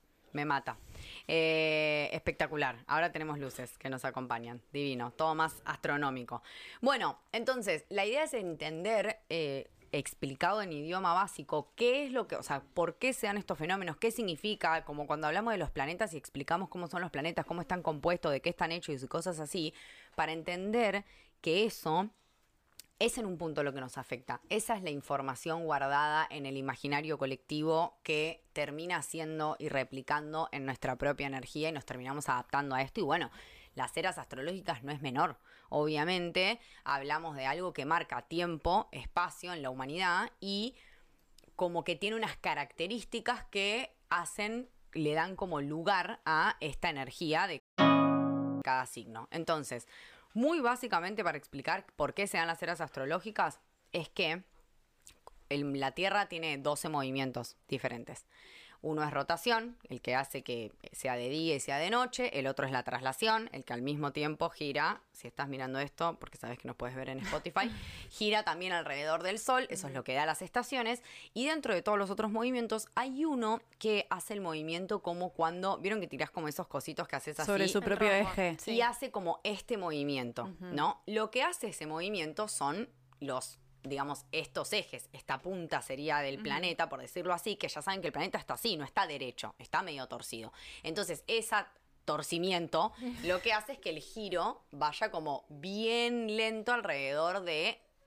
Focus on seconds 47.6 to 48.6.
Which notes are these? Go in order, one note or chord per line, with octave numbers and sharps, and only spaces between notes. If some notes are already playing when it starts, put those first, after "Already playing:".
A#2 E3 B3 C#4 D#5 F#5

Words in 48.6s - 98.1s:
cada signo. Entonces, muy básicamente para explicar por qué se dan las eras astrológicas, es que el- la Tierra tiene 12 movimientos diferentes. Uno es rotación, el que hace que sea de día y sea de noche. El otro es la traslación, el que al mismo tiempo gira, si estás mirando esto, porque sabes que nos puedes ver en Spotify, gira también alrededor del Sol, eso es lo que da las estaciones. Y dentro de todos los otros movimientos hay uno que hace el movimiento como cuando, vieron que tirás como esos cositos que haces así. Sobre su propio eje. Sí. Y hace como este movimiento, ¿no? Lo que hace ese movimiento son los, digamos, estos ejes. Esta punta sería del planeta, por decirlo así, que ya saben que el planeta está así, no está derecho, está medio torcido. Entonces, esa torcimiento lo que hace es que el giro vaya como bien lento alrededor de